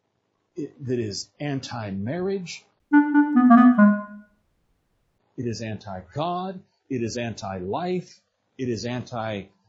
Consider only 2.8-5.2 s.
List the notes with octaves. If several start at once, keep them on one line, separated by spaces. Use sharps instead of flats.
D4
D4
B3
A#3
B3
G#3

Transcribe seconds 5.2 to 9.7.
it is anti-God, it is anti-life, it is anti